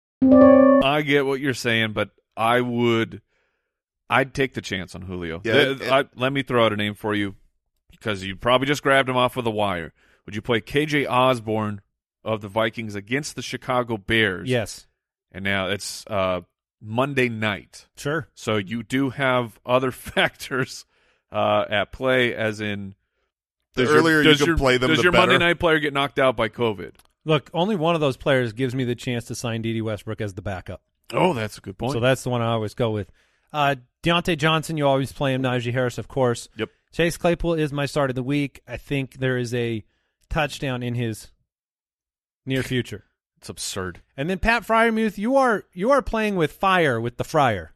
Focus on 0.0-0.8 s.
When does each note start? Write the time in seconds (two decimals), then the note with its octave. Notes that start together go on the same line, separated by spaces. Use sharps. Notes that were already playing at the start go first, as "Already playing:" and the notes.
0.22 C4
0.32 D5
0.41 C#5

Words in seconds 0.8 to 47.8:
I get what you're saying, but I would. I'd take the chance on Julio. Yeah, Th- it- I- let me throw out a name for you because you probably just grabbed him off of the wire. Would you play KJ Osborn of the Vikings against the Chicago Bears? yes, And now it's uh, Monday night. sure. So you do have other factors uh, at play, as in The does your- earlier you does can your- play them, Does the your Monday night player get knocked out by COVID? Look, only one of those players gives me the chance to sign D.D. Westbrook as the backup. Oh, that's a good point. So that's the one I always go with. Uh, Diontae Johnson, you always play him. Najee Harris, of course. Yep. Chase Claypool is my start of the week. I think there is a touchdown in his near future. it's absurd. And then Pat Freiermuth, you are you are playing with fire with the fryer.